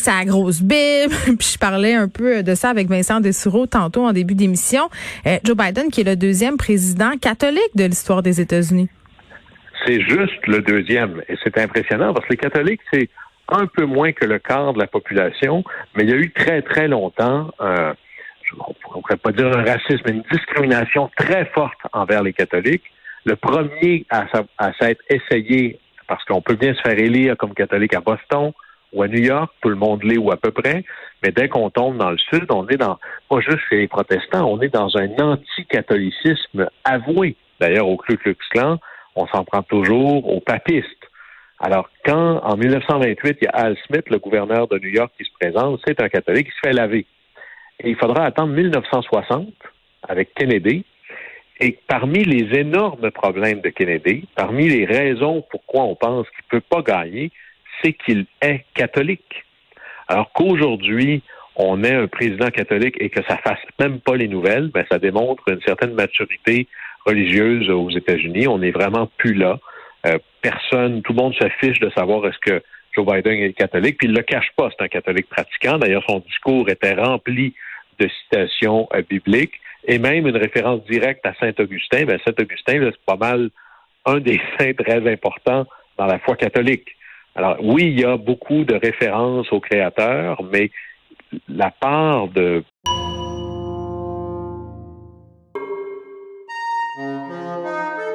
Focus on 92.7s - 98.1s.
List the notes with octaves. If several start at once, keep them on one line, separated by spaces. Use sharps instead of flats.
E2 A2 F3 B5
G4
A#5
C#3
F3
D#4
A4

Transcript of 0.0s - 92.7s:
sa grosse Bible. Puis je parlais un peu de ça avec Vincent Dessureau tantôt en début d'émission. Euh, Joe Biden, qui est le deuxième président catholique de l'histoire des États-Unis. C'est juste le deuxième. Et c'est impressionnant parce que les catholiques, c'est un peu moins que le quart de la population, mais il y a eu très, très longtemps un on ne pourrait pas dire un racisme, mais une discrimination très forte envers les catholiques. Le premier à, s'être essayé, parce qu'on peut bien se faire élire comme catholique à Boston ou à New York, tout le monde l'est ou à peu près, mais dès qu'on tombe dans le sud, on est dans, pas juste chez les protestants, on est dans un anti-catholicisme avoué. D'ailleurs, au Ku Klux Klan, on s'en prend toujours aux papistes. Alors, quand, en 1928, il y a Al Smith, le gouverneur de New York, qui se présente, c'est un catholique qui se fait laver. Il faudra attendre 1960 avec Kennedy. Et parmi les énormes problèmes de Kennedy, parmi les raisons pourquoi on pense qu'il ne peut pas gagner, c'est qu'il est catholique. Alors qu'aujourd'hui, on ait un président catholique et que ça fasse même pas les nouvelles, ben ça démontre une certaine maturité religieuse aux États-Unis. On n'est vraiment plus là. Euh, personne, tout le monde se fiche de savoir est-ce que Joe Biden est catholique, puis il le cache pas, c'est un catholique pratiquant. D'ailleurs, son discours était rempli de citations euh, bibliques et même une référence directe à Saint-Augustin. Ben, Saint-Augustin, c'est pas mal un des saints très importants dans la foi catholique. Alors oui, il y a beaucoup de références au Créateur, mais la part de